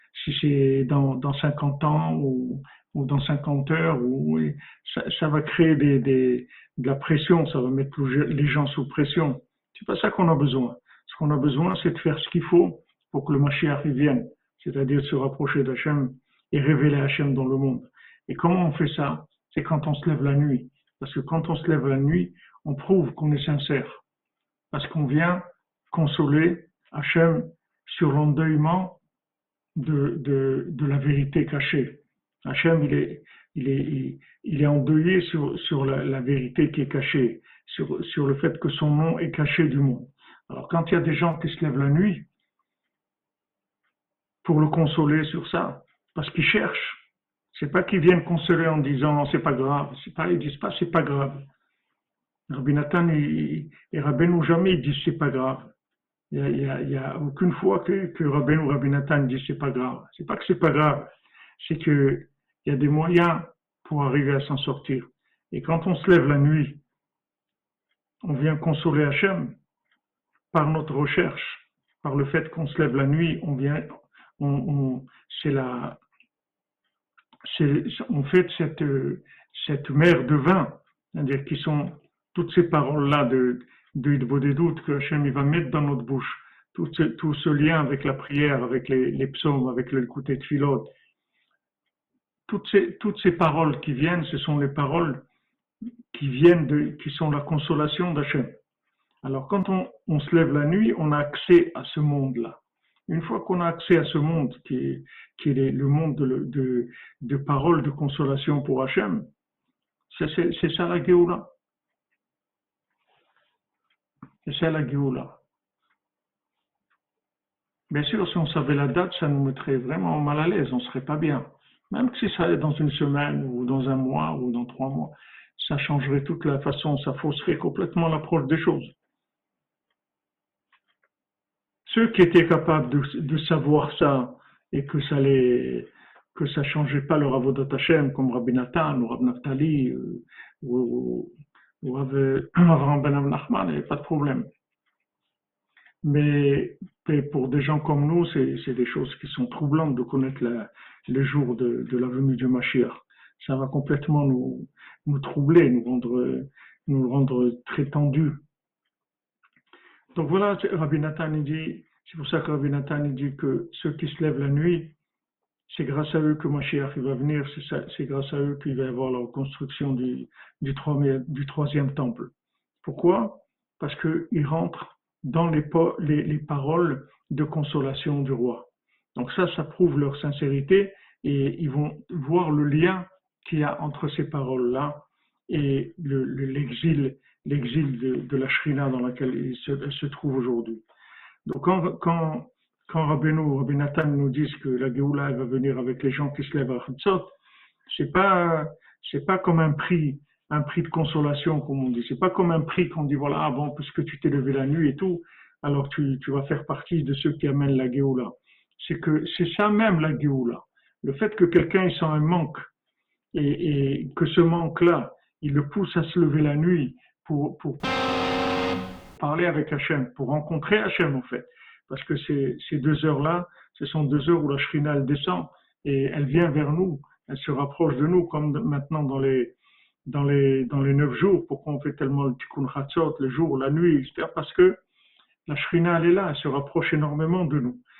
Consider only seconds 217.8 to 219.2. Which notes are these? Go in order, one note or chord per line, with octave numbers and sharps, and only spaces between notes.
F#2 C4